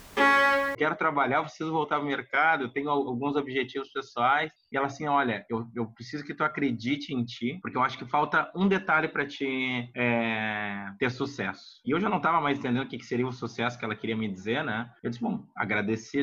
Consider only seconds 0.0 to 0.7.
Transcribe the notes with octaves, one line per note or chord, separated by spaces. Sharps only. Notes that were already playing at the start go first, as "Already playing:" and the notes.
C#4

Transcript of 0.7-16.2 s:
quero trabalhar, preciso voltar ao mercado, eu tenho alguns objetivos pessoais. E ela assim, olha, eu, eu preciso que tu acredite em ti, porque eu acho que falta um detalhe para te é, ter sucesso. E eu já não estava mais entendendo o que, que, seria o sucesso que ela queria me dizer, né? Eu disse, bom, agradeci,